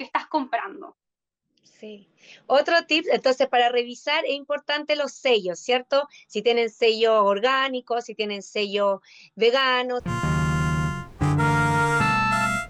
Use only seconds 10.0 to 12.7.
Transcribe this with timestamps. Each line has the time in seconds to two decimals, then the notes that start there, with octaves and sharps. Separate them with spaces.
10.06 A#2 C#3 F3 F4
10.23 D#2 C#3 F#3
11.21 F#2 D3 E3 G4 G#4
11.38 F#2 E3 A3 A#3 A#4 F5
12.00 B2 G3 A3 A5 E6
12.31 E5 F5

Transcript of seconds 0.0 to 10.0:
que estás comprando. Sí. Otro tip, entonces, para revisar es importante los sellos, ¿cierto? Si tienen sello orgánico, si tienen sello vegano,